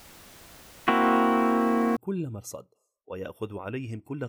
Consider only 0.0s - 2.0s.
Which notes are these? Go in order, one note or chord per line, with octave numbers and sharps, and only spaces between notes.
A#3 C4 E4 F#4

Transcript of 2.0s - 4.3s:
كل مرصد ويأخذ عليهم كل